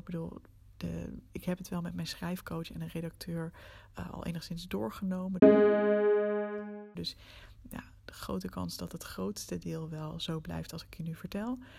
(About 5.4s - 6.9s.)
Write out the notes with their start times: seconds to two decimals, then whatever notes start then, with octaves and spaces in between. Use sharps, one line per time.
5.42 G#3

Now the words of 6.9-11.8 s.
Dus ja, de grote kans dat het grootste deel wel zo blijft als ik je nu vertel.